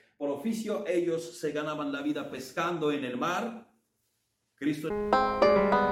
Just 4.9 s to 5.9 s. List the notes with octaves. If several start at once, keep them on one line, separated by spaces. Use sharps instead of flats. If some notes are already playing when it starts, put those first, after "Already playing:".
Already playing: G#3
C4
G#3 D5
G3
B3